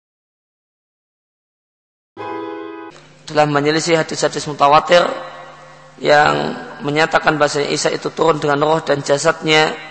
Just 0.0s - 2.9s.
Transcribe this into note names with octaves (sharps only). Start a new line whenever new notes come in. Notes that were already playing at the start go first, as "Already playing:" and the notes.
E4 G4 G#4 B4 G#5 C6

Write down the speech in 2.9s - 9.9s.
telah menyelisih hadis-hadis mutawatir yang menyatakan bahasa Isa itu turun dengan roh dan jasadnya